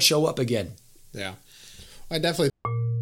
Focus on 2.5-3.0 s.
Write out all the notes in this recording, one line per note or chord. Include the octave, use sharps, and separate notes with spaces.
A#2